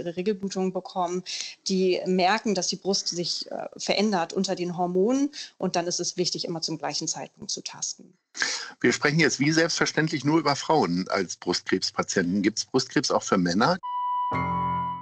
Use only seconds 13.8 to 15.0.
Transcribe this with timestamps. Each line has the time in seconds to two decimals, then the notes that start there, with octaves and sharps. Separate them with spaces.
13.83 B5
14.31 F1 C#6 C7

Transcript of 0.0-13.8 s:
ihre Regelblutung bekommen, die merken, dass die Brust sich äh, verändert unter den Hormonen und dann ist es wichtig, immer zum gleichen Zeitpunkt zu tasten. Wir sprechen jetzt wie selbstverständlich nur über Frauen als Brustkrebspatienten. Gibt es Brustkrebs auch für Männer?